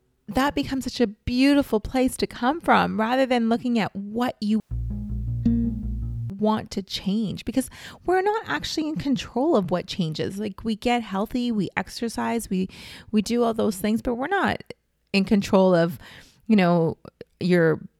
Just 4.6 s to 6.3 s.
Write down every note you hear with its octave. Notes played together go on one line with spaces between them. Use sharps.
A#1
G#3
A#1
A#2
A#1 A#3
G#3
A#1
A#2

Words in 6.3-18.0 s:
want to change because we're not actually in control of what changes. Like we get healthy, we exercise, we we do all those things, but we're not in control of, you know, your